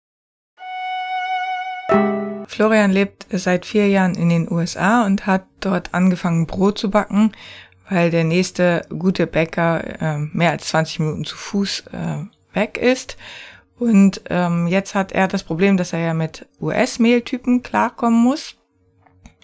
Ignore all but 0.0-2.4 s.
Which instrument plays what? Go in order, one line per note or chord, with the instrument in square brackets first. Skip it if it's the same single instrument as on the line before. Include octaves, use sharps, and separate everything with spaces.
[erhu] F#5
[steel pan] G#3 G4 E5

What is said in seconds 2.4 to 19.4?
Florian lebt seit vier Jahren in den USA und hat dort angefangen, Brot zu backen, weil der nächste gute Bäcker äh, mehr als 20 Minuten zu Fuß äh, weg ist. Und ähm, jetzt hat er das Problem, dass er ja mit US-Mehltypen klarkommen muss.